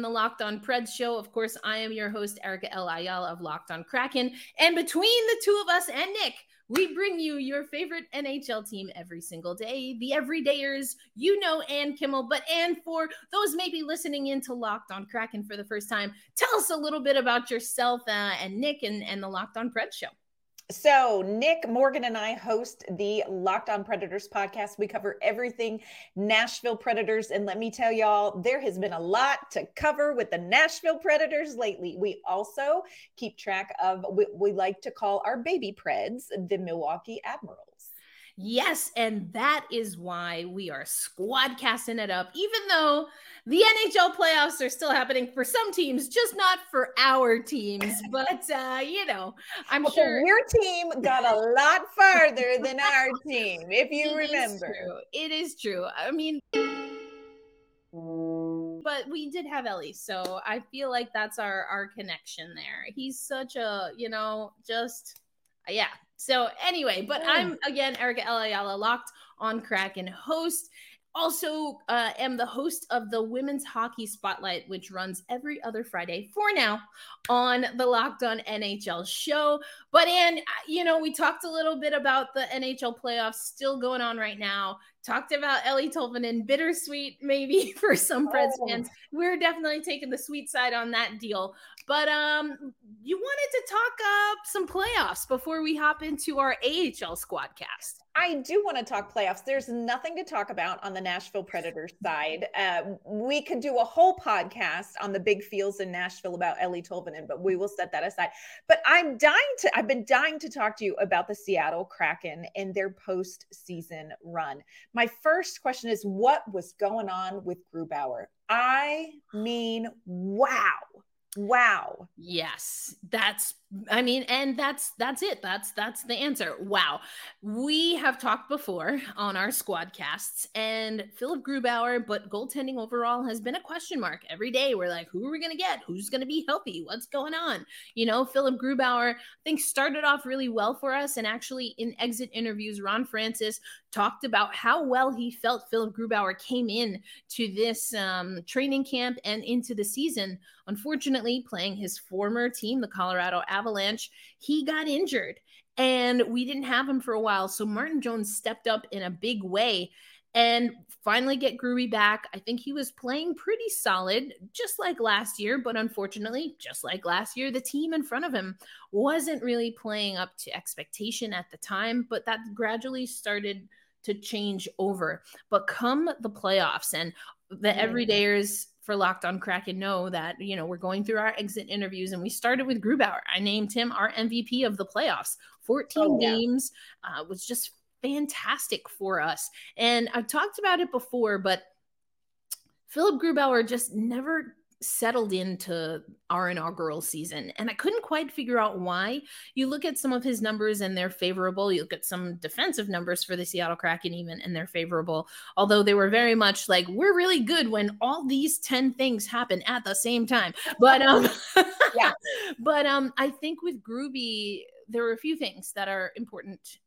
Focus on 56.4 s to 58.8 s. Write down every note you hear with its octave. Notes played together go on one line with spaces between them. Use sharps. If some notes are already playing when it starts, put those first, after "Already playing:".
C#4 A4
E3